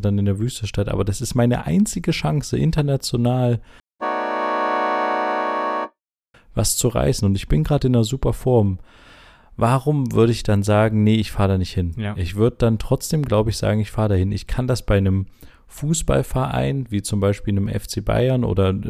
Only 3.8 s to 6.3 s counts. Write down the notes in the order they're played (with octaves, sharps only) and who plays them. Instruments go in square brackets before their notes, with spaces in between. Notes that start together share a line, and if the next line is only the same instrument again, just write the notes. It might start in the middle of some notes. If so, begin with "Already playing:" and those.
[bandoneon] A3 B3 D#4 F#4 C#5 D5